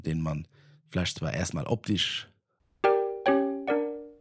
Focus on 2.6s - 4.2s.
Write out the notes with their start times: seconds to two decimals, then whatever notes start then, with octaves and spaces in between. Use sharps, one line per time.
2.84 G4 A#4 D5 G5
3.26 C#4 G4 C#5 G5
3.68 D4 A#4 D5 F#5